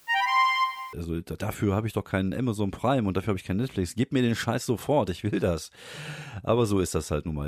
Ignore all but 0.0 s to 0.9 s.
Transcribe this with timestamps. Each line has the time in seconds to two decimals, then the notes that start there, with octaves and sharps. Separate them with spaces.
0.09 A#5
0.15 G5
0.21 B5
0.27 C6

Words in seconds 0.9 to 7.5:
Also dafür habe ich doch keinen Amazon Prime und dafür habe ich kein Netflix. Gib mir den Scheiß sofort, ich will das. Aber so ist das halt nun mal.